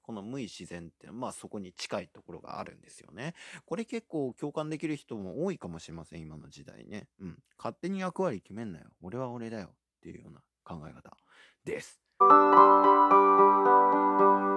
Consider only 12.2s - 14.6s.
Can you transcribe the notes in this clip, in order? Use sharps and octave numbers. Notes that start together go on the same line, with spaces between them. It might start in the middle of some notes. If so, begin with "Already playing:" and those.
Already playing: G3 B3 D6
D4 E6
G3 B5 C6
G3 B5
G3 D6
G3
B3
D4
G3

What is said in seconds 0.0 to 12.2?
この無意自然って、まあそこに近いところがあるんですよね。これ結構共感できる人も多いかもしれません、今の時代ね。うん。勝手に役割決めんなよ。俺は俺だよ。っていうような考え方です。